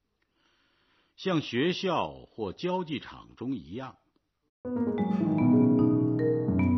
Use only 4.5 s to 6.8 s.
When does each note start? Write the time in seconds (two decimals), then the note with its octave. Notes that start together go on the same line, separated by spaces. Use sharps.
4.65 B3
4.76 A#3
4.87 G#3
4.98 F#3 G#3
5.20 E3
5.25 D#3
5.38 B2 B3
5.53 C#3
5.79 B2 D#4
6.19 A#4
6.48 F#2
6.59 B3